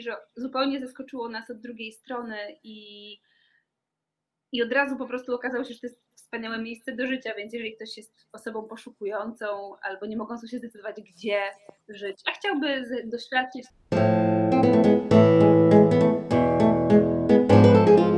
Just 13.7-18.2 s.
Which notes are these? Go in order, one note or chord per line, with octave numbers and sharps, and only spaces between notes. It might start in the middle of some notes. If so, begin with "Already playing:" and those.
A2 F3 A3
C4
B3
A3
G#3 B3
A2 E3 A3
G#3
G#3
B3
A3
E2 B2
A3
G#3
G#3 B3
G#2 F3 B3 D4
B4
A4
G#4
F4